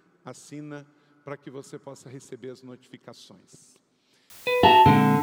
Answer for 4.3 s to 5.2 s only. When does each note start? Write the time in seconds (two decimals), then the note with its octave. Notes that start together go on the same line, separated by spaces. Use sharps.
4.47 B4
4.63 F#4 E5 A5 A#5
4.86 A#2 D3 G#3 C4